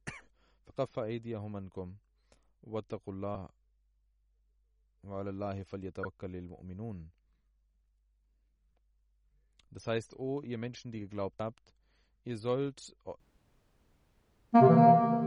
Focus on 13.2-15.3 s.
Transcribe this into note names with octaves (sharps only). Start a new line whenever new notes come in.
A#3
C3
E3
A#3